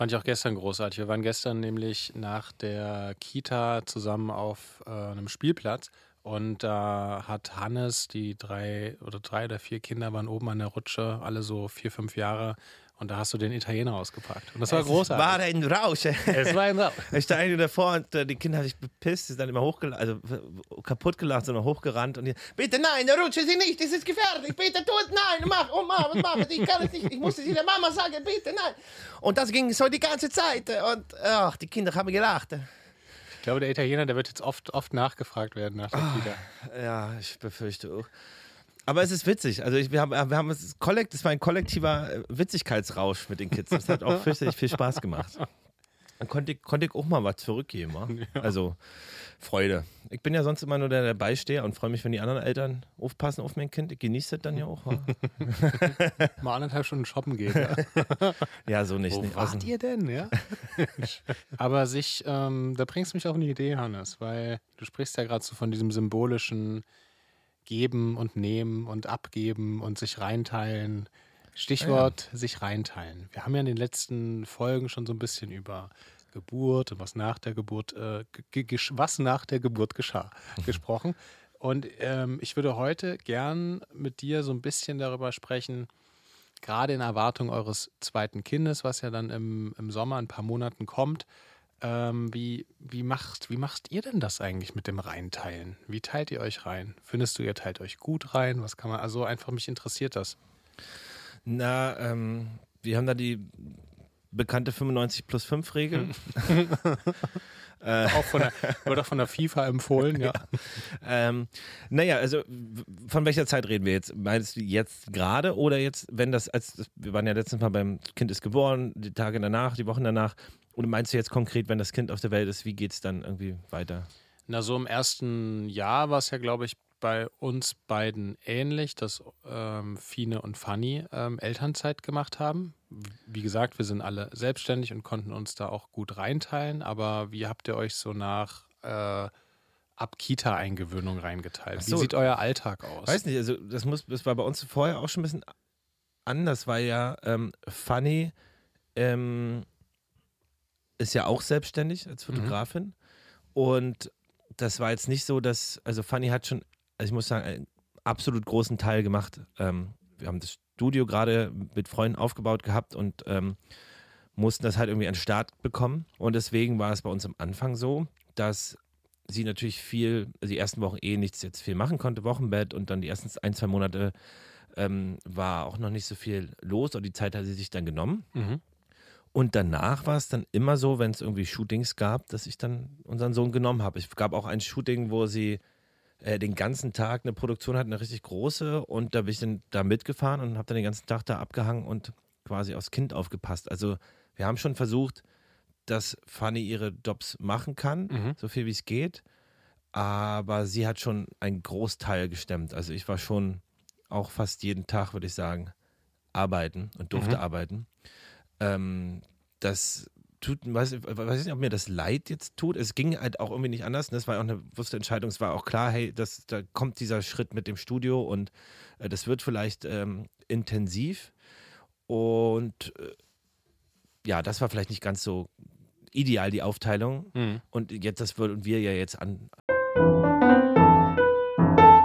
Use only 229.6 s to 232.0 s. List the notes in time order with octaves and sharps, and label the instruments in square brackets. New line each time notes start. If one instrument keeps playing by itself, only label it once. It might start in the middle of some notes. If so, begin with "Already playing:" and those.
[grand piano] C5
G1 F2 E3 B4
D4
B3
C4
G1 F2 E3 A4
B4
G1 F2 E3
A4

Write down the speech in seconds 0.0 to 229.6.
fand ich auch gestern großartig. Wir waren gestern nämlich nach der Kita zusammen auf äh, einem Spielplatz und da hat Hannes, die drei oder drei oder vier Kinder waren oben an der Rutsche, alle so vier, fünf Jahre, und da hast du den Italiener ausgepackt. Und das war es großartig. War ein Rausch. Es war ein Rausch. Ich stand eigentlich davor und äh, die Kinder haben sich bepisst, sind dann immer hochgelacht, also kaputt gelacht, sondern hochgerannt und die, bitte nein, rutsche Sie nicht, das ist gefährlich, bitte tut, nein, mach, oh Mama, was machen ich kann es nicht, ich musste Sie der Mama sagen, bitte nein. Und das ging so die ganze Zeit und ach, die Kinder haben gelacht. Ich glaube, der Italiener, der wird jetzt oft, oft nachgefragt werden nach der Kita. Ja, ich befürchte auch. Aber es ist witzig. Also ich, wir haben, wir haben es es war ein kollektiver äh, Witzigkeitsrausch mit den Kids. Das hat auch fürchterlich viel Spaß gemacht. Dann konnte ich, konnte ich auch mal was zurückgeben. Ja. Also Freude. Ich bin ja sonst immer nur der, der Beisteher und freue mich, wenn die anderen Eltern aufpassen auf mein Kind. Ich genieße das dann ja auch. mal anderthalb Stunden shoppen gehen. Ja, ja so nicht. Wo nicht. wart ihr denn? Ja? Aber sich, ähm, da bringst du mich auf eine Idee, Hannes, weil du sprichst ja gerade so von diesem symbolischen geben und nehmen und abgeben und sich reinteilen. Stichwort ja. sich reinteilen. Wir haben ja in den letzten Folgen schon so ein bisschen über Geburt und was nach der Geburt, äh, was nach der Geburt geschah, gesprochen. Und ähm, ich würde heute gern mit dir so ein bisschen darüber sprechen, gerade in Erwartung eures zweiten Kindes, was ja dann im, im Sommer ein paar Monaten kommt. Ähm, wie, wie, macht, wie macht ihr denn das eigentlich mit dem Reinteilen? Wie teilt ihr euch rein? Findest du, ihr teilt euch gut rein? Was kann man, also einfach mich interessiert das. Na, ähm, wir haben da die bekannte 95 plus 5 Regel. Äh, auch von der, wird auch von der FIFA empfohlen, ja. ja. Ähm, naja, also von welcher Zeit reden wir jetzt? Meinst du jetzt gerade oder jetzt, wenn das, als wir waren ja letztens Mal beim Kind ist geboren, die Tage danach, die Wochen danach, oder meinst du jetzt konkret, wenn das Kind auf der Welt ist, wie geht es dann irgendwie weiter? Na, so im ersten Jahr war es ja, glaube ich, bei uns beiden ähnlich, dass ähm, Fine und Fanny ähm, Elternzeit gemacht haben. Wie gesagt, wir sind alle selbstständig und konnten uns da auch gut reinteilen. Aber wie habt ihr euch so nach äh, ab Kita-Eingewöhnung reingeteilt? So, wie sieht euer Alltag aus? Weiß nicht, also das muss, das war bei uns vorher auch schon ein bisschen anders, weil ja ähm, Fanny ähm, ist ja auch selbstständig als Fotografin. Mhm. Und das war jetzt nicht so, dass, also Fanny hat schon, also ich muss sagen, einen absolut großen Teil gemacht. Ähm, wir haben das Studio gerade mit Freunden aufgebaut gehabt und ähm, mussten das halt irgendwie an den Start bekommen. Und deswegen war es bei uns am Anfang so, dass sie natürlich viel, also die ersten Wochen eh nichts jetzt viel machen konnte, Wochenbett und dann die ersten ein, zwei Monate ähm, war auch noch nicht so viel los und die Zeit hat sie sich dann genommen. Mhm. Und danach war es dann immer so, wenn es irgendwie Shootings gab, dass ich dann unseren Sohn genommen habe. Es gab auch ein Shooting, wo sie äh, den ganzen Tag eine Produktion hatten, eine richtig große und da bin ich dann da mitgefahren und habe dann den ganzen Tag da abgehangen und quasi aufs Kind aufgepasst. Also wir haben schon versucht, dass Fanny ihre Jobs machen kann, mhm. so viel wie es geht. Aber sie hat schon einen Großteil gestemmt. Also ich war schon auch fast jeden Tag, würde ich sagen, arbeiten und durfte mhm. arbeiten. Ähm, das tut, weiß, weiß nicht, ob mir das leid jetzt tut. Es ging halt auch irgendwie nicht anders. Das war auch eine bewusste Entscheidung. Es war auch klar, hey, das, da kommt dieser Schritt mit dem Studio und äh, das wird vielleicht ähm, intensiv. Und äh, ja, das war vielleicht nicht ganz so ideal, die Aufteilung. Mhm. Und jetzt, das würden wir ja jetzt an,